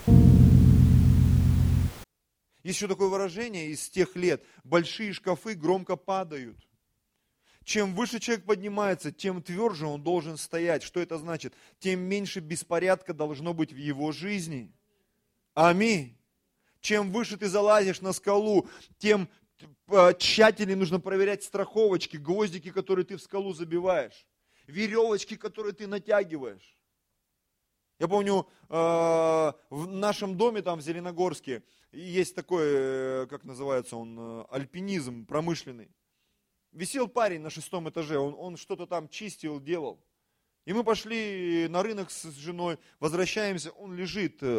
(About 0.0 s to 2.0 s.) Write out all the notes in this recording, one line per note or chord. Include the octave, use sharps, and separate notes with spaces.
F1 B1 A#3